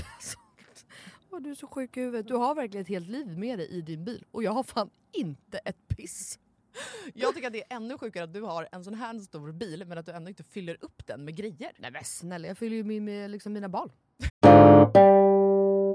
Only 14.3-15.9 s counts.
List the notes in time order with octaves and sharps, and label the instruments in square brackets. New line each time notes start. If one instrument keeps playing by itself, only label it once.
[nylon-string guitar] G#2 D3 F4
G3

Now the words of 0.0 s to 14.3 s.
Så- Åh, du är så sjuk i huvudet. Du har verkligen ett helt liv med dig i din bil. Och jag har fan inte ett piss. Jag tycker att det är ännu sjukare att du har en sån här stor bil men att du ändå inte fyller upp den med grejer. Nej men snälla, jag fyller ju min med liksom mina barn.